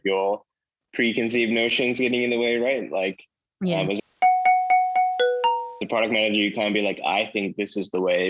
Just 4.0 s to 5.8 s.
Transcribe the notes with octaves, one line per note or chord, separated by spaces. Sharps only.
F#5
F#5
F#5
F#5
B4
A#5